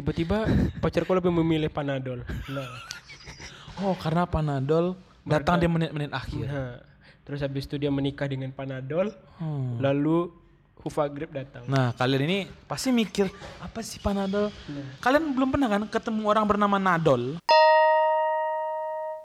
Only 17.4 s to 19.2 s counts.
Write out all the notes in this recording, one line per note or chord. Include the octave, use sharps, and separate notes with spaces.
D#5 A#5